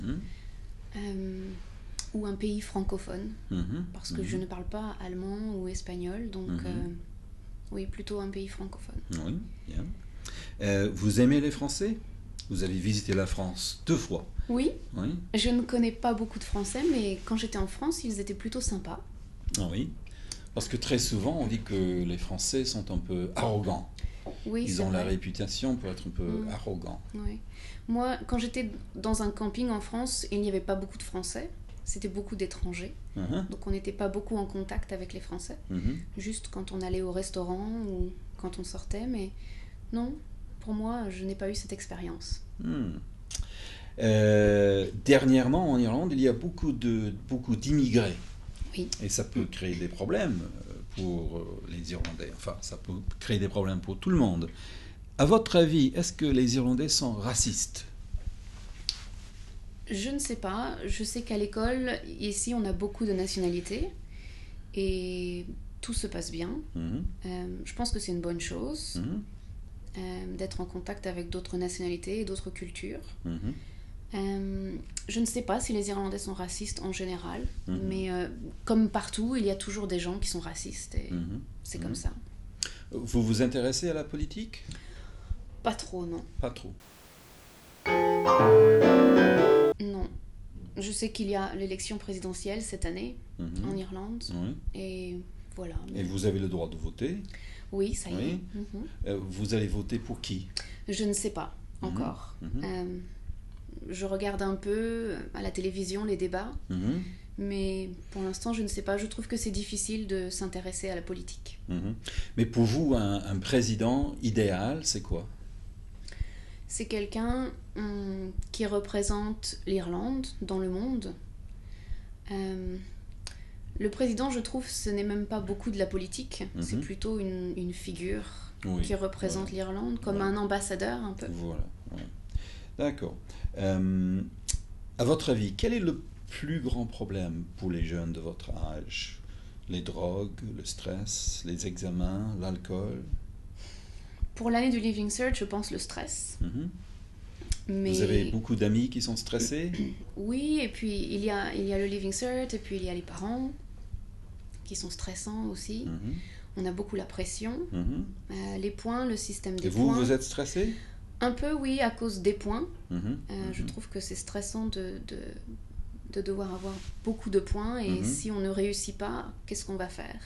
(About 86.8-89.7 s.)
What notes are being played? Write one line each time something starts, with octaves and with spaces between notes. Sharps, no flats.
F3 G#4 C#7
C5 A#5 C6 D6
A2 D3
F#3 A#3 C4 D4 E4
F#3 B4 G6
D3 E4 G4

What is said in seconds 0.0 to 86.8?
Mhm. Euh, ou un pays francophone. Mhm. parce que Mhm. je ne parle pas allemand ou espagnol, donc oui, plutôt un pays francophone. Oui, bien. Vous aimez les Français? Vous avez visité la France deux fois. Oui, Oui je ne connais pas beaucoup de Français, mais quand j'étais en France, ils étaient plutôt sympas. Ah oui. Parce que très souvent, on dit que les Français sont un peu arrogants. Oui, Ils ont la réputation pour être un peu Mm. arrogants. Oui. Moi, quand j'étais dans un camping en France, il n'y avait pas beaucoup de Français. C'était beaucoup d'étrangers. Mhm. Donc on n'était pas beaucoup en contact avec les Français. Mhm. Juste quand on allait au restaurant ou quand on sortait. Mais non, pour moi, je n'ai pas eu cette expérience. Hmm. Euh, dernièrement, en Irlande, il y a beaucoup de beaucoup d'immigrés. Oui. Et ça peut créer des problèmes euh, pour euh, les Irlandais. Enfin, ça peut créer des problèmes pour tout le monde. À votre avis, est-ce que les Irlandais sont racistes? Je ne sais pas. Je sais qu'à l'école, ici, on a beaucoup de nationalités et tout se passe bien. Mhm. Euh, je pense que c'est une bonne chose Mhm. Euh, d'être en contact avec d'autres nationalités et d'autres cultures. Mhm. Euh, je ne sais pas si les Irlandais sont racistes en général, Mhm. mais euh, comme partout, il y a toujours des gens qui sont racistes et Mhm. c'est comme ça. Vous vous intéressez à la politique? Pas trop, non. Pas trop.